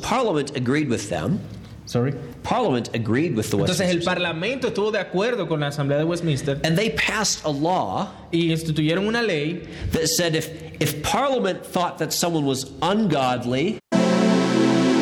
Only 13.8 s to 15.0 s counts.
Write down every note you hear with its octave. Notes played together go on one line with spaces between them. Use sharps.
C3 F#3 A3 C4 E4